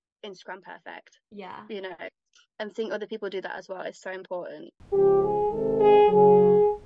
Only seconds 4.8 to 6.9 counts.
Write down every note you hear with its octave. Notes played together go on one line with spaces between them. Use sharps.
C#3 F3 G#3 G4
G#4
C3 D#3 G#3 A4
G#4
C#3 F#3 G#4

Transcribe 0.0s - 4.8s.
Instagram perfect, Yeah. you know. and seeing other people do that as well is so important.